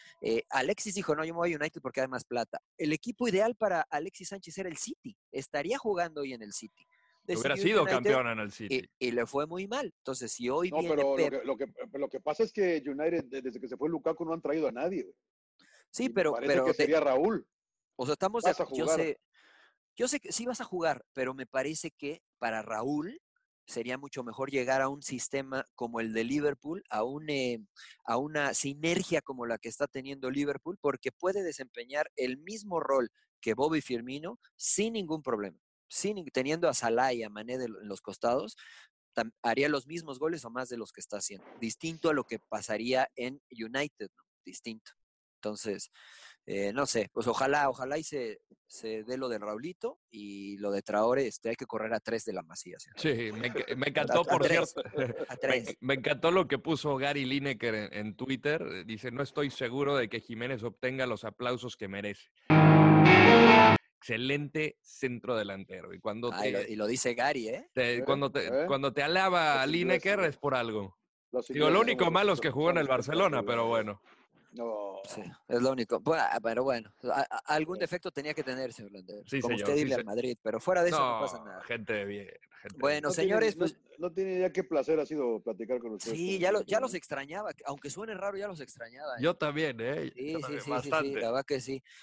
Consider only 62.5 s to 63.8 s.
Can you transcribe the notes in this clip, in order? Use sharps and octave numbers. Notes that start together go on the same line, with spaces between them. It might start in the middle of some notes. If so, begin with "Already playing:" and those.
Already playing: G#2 D#3 E3 G3 D#4
G#2 E3 F#3 F#4
A#3 A#4
A3 A4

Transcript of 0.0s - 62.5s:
eh, Alexis dijo, no, yo me voy a United porque hay más plata. El equipo ideal para Alexis Sánchez era el City. Estaría jugando hoy en el City. Hubiera sido United campeón en el City. y, y le fue muy mal. Entonces, si hoy No, viene pero lo Pep, que, lo, que, lo que pasa es que United, de- desde que se fue Lukaku, no han traído a nadie. güey. sí, Y me pero, parece pero que de- sería Raúl. o sea, estamos de vas a yo sé, yo sé que sí vas a jugar, pero me parece que para Raúl sería mucho mejor llegar a un sistema como el de Liverpool, a, un, eh, a una sinergia como la que está teniendo Liverpool, porque puede desempeñar el mismo rol que Bobby Firmino sin ningún problema. Sin, teniendo a Salah y a Mané de en los costados, haría los mismos goles o más de los que está haciendo. Distinto a lo que pasaría en United, ¿no? Distinto. Entonces, eh, no sé, pues ojalá, ojalá y se, se dé lo de Raulito y lo de Traore, este, hay que correr a tres de la masía. Sí, me, enc- me encantó, A- a por tres, cierto. a Me, tres. me encantó lo que puso Gary Lineker en, en Twitter. Dice, no estoy seguro de que Jiménez obtenga los aplausos que merece.